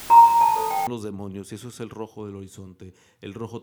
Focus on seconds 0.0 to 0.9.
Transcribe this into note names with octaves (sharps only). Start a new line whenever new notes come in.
F#4 A#5
A5
A4 C5
G5